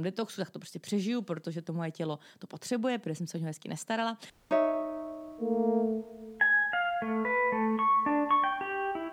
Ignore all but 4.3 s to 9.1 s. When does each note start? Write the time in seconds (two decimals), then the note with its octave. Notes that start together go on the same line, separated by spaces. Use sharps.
4.51 D#4 C#5 E5
5.41 A3 A#3
6.41 G#5
6.73 F5
7.02 A3
7.25 B4
7.52 A3
7.79 C#6
8.06 D4
8.31 C#6
8.44 G5
8.61 G4
8.95 E4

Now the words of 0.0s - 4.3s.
detoxu, tak to prostě přežiju, protože to moje tělo to potřebuje, protože jsem se o něj hezky nestarala.